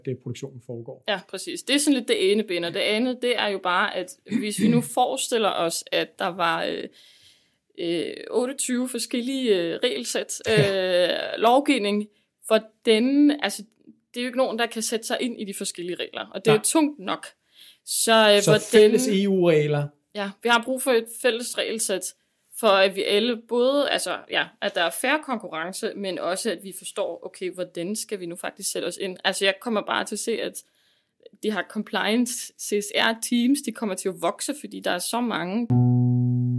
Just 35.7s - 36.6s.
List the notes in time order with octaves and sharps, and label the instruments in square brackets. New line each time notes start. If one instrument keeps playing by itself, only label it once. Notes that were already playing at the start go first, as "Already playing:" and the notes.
Already playing: [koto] B2